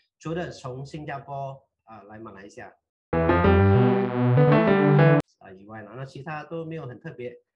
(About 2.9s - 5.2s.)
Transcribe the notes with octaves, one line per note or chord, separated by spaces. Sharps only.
E2 E3
F2 F3
F2 G3
G2
B2
D3 B3
D3 A3
E3
D3 G3
E3